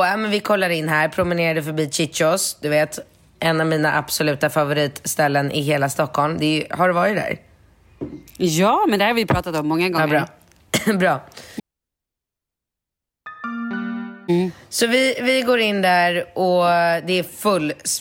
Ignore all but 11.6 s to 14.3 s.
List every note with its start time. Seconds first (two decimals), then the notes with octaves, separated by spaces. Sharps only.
13.26 D#6 A6
13.44 A#3 D6 F6
13.71 G3 F#6